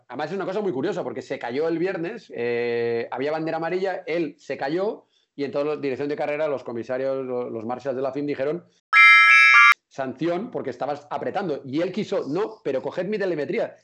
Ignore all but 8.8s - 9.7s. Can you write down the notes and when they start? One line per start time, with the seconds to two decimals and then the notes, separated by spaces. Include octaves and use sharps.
8.93 E6 G#6 A#6 C7 D7
9.27 G#6 C#7 D7 E7
9.54 D6 F6 G#6 D7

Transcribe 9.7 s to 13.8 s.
sanción porque estabas apretando. Y él quiso, no, pero coged mi telemetría.